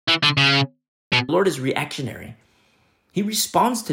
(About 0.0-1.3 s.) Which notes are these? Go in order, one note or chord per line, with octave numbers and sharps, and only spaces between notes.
E3
D3
C#3
B2